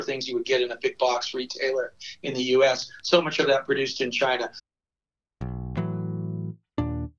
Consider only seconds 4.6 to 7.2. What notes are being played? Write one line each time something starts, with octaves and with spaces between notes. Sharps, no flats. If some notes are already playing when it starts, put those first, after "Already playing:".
B1
A2 E3 F#3
D#2 A#2 D4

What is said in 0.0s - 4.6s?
of things you would get in a big box retailer in the US. So much of that produced in China.